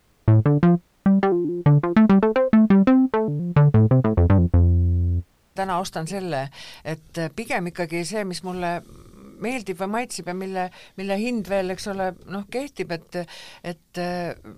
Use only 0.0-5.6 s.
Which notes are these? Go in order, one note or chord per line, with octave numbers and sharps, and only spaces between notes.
A2
D3
F3
G3
G3
F3
D3
F3
D3
F3
A3
G3
A3
C4
A3
G3
C4
A3
D3
F3
D3
A2
C3
A2
F2
G2
F2
F2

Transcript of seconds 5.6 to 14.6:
täna ostan selle, et eh, pigem ikkagi see, mis mulle meeldib või maitseb ja mille, mille hind veel, eks ole, noh, kehtib, et et äh,